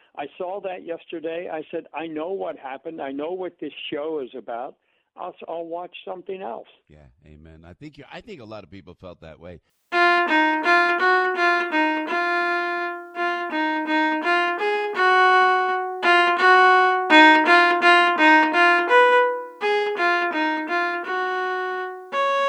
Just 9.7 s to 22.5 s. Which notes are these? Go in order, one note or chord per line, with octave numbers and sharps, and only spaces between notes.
F4
D#4
F4
F#4
F4
D#4
F4
F4
D#4
D#4
F4
G#4
F#4
F4
F#4
D#4
F4
F4
D#4
F4
B4
G#4
F4
D#4
F4
F#4
C#5